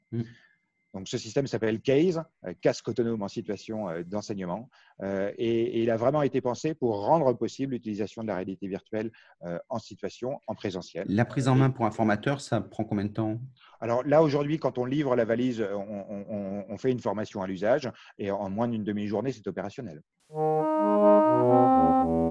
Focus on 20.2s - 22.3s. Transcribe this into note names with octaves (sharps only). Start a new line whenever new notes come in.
D#3
D#4
G#3
D#4
B2
C4
E2
E2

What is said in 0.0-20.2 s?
Mm. Donc, ce système s'appelle CASE, euh, casque autonome en situation euh, d'enseignement, euh, et, il a vraiment été pensé pour rendre possible l'utilisation de la réalité virtuelle en situation en présentiel. La prise en main pour un formateur, ça prend combien de temps? Alors là, aujourd'hui, quand on livre la valise, on, on fait une formation à l'usage, et en moins d'une demi-journée, c'est opérationnel.